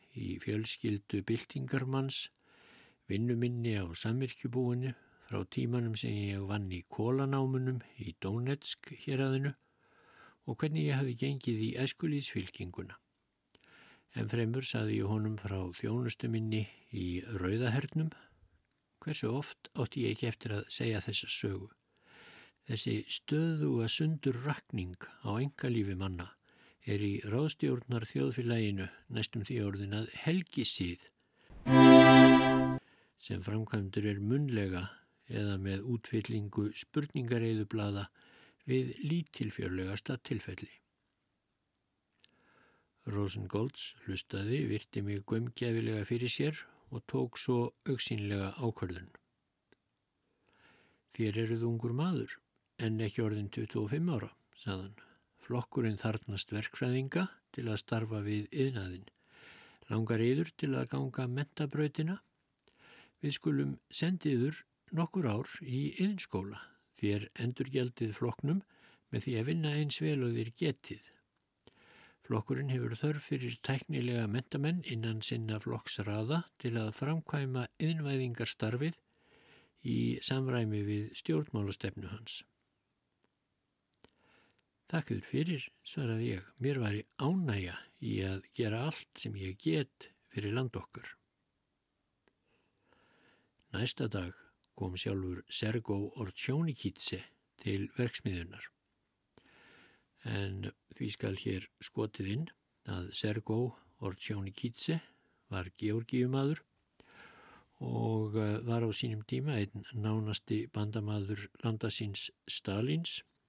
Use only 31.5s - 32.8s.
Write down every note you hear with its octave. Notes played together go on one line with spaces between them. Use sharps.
C3 E4 G4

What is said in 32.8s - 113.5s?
sem framkvæmdur er munlega eða með útfyllingu spurningareiðublada við lítilfjörlegasta tilfelli. Rosengolds hlustaði, virti mig gömgefilega fyrir sér og tók svo auksínlega ákvörðun. Þér eruð ungur maður, en ekki orðin 25 ára, saðan. Flokkurinn þarnast verkfræðinga til að starfa við yðnaðin. Langar yður til að ganga mentabrautina. Við skulum sendiður nokkur ár í yðnskóla. Þér endurgjaldið flokknum með því að vinna eins vel og þér getið. Flokkurinn hefur þörf fyrir tæknilega mentamenn innan sinna flokksraða til að framkvæma yðnvæðingarstarfið í samræmi við stjórnmálastefnu hans. Þakkur fyrir, svaraði ég, mér var í ánægja í að gera allt sem ég get fyrir land okkar. Næsta dag kom sjálfur Sergo Ortsjónikítse til verksmiðunar en því skal hér skotið inn að Sergo Ortsjónikítse var georgíumadur og eh, var á sínum tíma einn nánasti bandamadur landasins Stalins